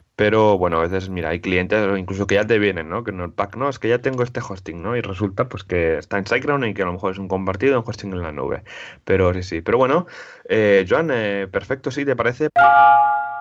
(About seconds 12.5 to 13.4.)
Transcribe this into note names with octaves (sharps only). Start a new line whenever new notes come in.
F5 G#5 D6 F6